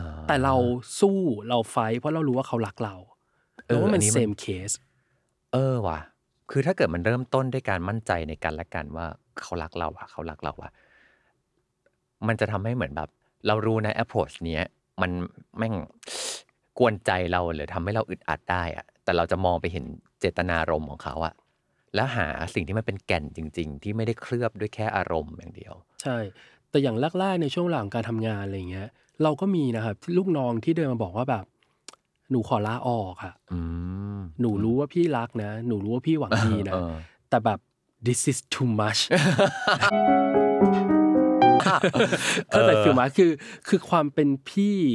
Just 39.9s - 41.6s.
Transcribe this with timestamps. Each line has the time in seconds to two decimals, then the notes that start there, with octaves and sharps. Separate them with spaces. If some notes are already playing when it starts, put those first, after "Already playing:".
Already playing: G#3 E5 F#5
40.07 C#4
40.34 G#4
40.61 G3
40.89 D#4
41.15 C4
41.42 B2 G5